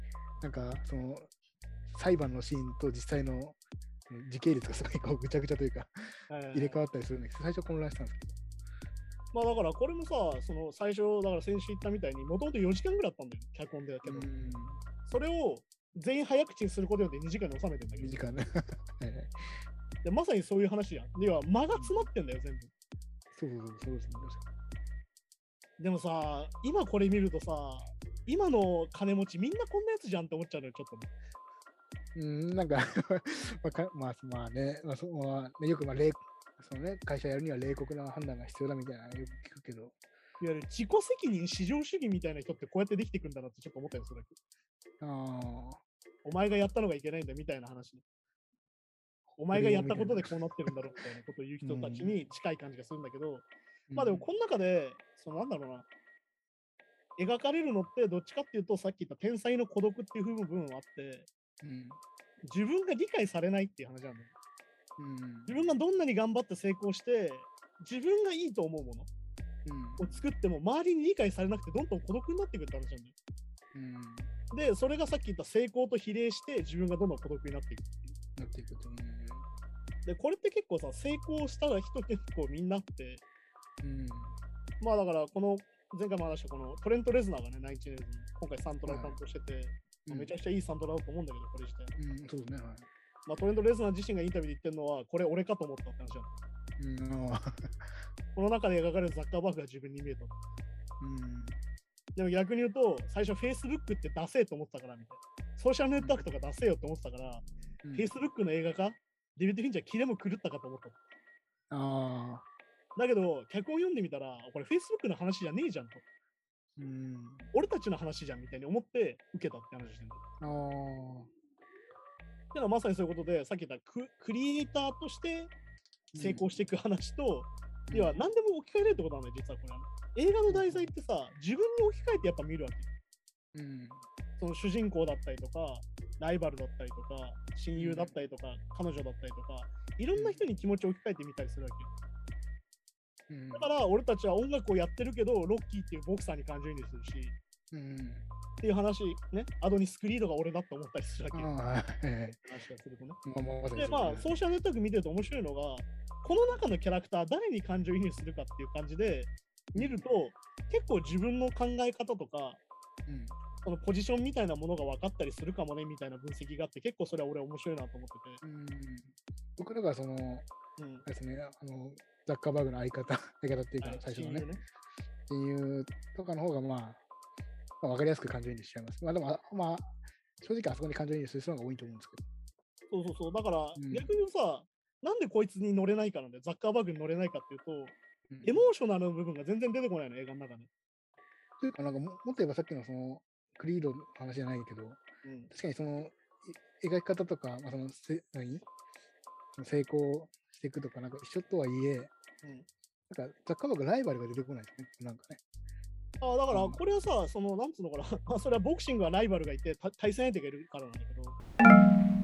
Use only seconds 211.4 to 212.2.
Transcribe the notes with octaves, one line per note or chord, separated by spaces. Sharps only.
A#3
G3
F3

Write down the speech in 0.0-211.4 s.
なんか、その、裁判のシーンと実際のうん時系列がすごいこうぐちゃぐちゃというか、入れ替わったりするんですけど、最初混乱したんですけど。まあだからこれもさ、その最初、だから先週言ったみたいに、もともと4時間ぐらいあったんだよ、脚本でだけど。うん。それを 全員早口にすることによって2時間に収めてんだけ2ど時。間ね。はいはい。でまさにそういう話やん。では、間が詰まってんだよ、全部。そうそうそう、そうですね。確かでもさ、今これ見るとさ、今の金持ちみんなこんなやつじゃんって思っちゃうのよ、ちょっとね。うん、なんかまあか、まあ、まあね、まあそうまあねよくまあ冷そのね、会社やるには冷酷な判断が必要だみたいなのよく聞くけど、いわゆる自己責任至上主義みたいな人ってこうやってできてくんだなってちょっと思ったよ、それ。あお前がやったのがいけないんだみたいな話ね。お前がやったことでこうなってるんだろうみたいなことを言う人たちに近い感じがするんだけど、まあでもこの中で、そのなんだろうな、描かれるのってどっちかっていうと、さっき言った天才の孤独っていう部分はあって、うん、自分が理解されないっていう話なんだよ。うん、自分がどんなに頑張って成功して、自分がいいと思うものうん、を作っても、周りに理解されなくて、どんどん孤独になっていくって話なんだよ。うん、で、それがさっき言った成功と比例して、自分がどんどん孤独になっていくっていう。なっていくと。うん、で、これって結構さ、成功したら人結構みんなって、うん、まあだから、この前回も話したこのトレント・レズナーがね、ナインチネルズに今回サントラを担当してて、まあめちゃくちゃいいサントラだと思うんだけど、これ自体。うん、そうですね、はい。まあ、トレント・レズナー自身がインタビューで言ってるのは、これ俺かと思ったって話だうん、あこの中で描かれるザッカーバーグが自分に見えた。うん、でも逆に言うと、最初 Facebook ってダセえと思ってたからみたいな。ソーシャルネットワークとかダセえよって思ってたから、うん Facebook の映画化 デビッド・フィンチャーキレも狂ったかと思った。ああ、だけど、脚本読んでみたら、これ Facebook の話じゃねえじゃんと。うん、俺たちの話じゃんみたいに思って受けたって話してるんだよ。ああ、っていうのはまさにそういうことで、さっき言ったククリエイターとして成功していく話と、要は何でも置き換えれるってことなんだよ、実はこれは。映画の題材ってさ、自分に置き換えてやっぱ見るわけ。うん、その主人公だったりとか、ライバルだったりとか、親友だったりとか、彼女だったりとか、いろんな人に気持ちを置き換えてみたりするわけよ。うん、だから俺たちは音楽をやってるけど、ロッキーっていうボクサーに感情移入するし、うん、っていう話、ね、アドニス・クリードが俺だって思ったりするわけで、まあ、ソーシャルネットワーク見てると面白いのが、この中のキャラクター、誰に感情移入するかっていう感じで見ると、結構自分の考え方とか、うん、そのポジションみたいなものが分かったりするかもねみたいな分析があって、結構それは俺面白いなと思ってうん、僕らがその、あれですね、あの、ザッカーバーグの相方、 相方っていうか、最初のね、親友とかの方が、まあ、まあ、わかりやすく感情移入しちゃいます。まあ、でも、あまあ、正直あそこに感情移入する人が多いと思うんですけど。そうそうそう。だから、ん逆にさ、なんでこいつに乗れないかなんで、ザッカーバーグに乗れないかっていうと、うんエモーショナルの部分が全然出てこないの、映画の中で。というか、なんかも、もっと言えばさっきのその、クリードの話じゃないけど、うん。確かにその、い描き方とか、まあ、その、せ何？成功していくとか、なんか一緒とはいえ、うんなんか、ザッカーバーグライバルが出てこないですね。なんかね。あだから、うんこれはさ、その、なんつうのかな、まあ、それはボクシングはライバルがいて、た対戦相手がいるからなんだけど、